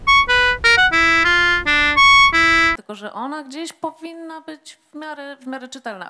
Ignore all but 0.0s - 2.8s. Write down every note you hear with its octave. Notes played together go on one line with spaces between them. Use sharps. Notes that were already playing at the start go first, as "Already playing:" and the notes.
C#6
B4
A#4
F#5
E4
F4
D4
C#6
E4